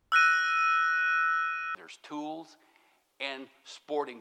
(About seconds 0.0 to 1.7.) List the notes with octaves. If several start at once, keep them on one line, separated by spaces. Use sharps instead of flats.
E6 F#6 A#6 D#7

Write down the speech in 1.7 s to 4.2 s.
there's tools and sporting